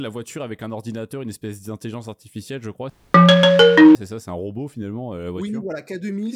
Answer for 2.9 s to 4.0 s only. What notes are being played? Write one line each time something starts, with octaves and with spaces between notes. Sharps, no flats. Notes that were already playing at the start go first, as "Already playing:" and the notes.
F3
C#5
C#5
A#4
D#4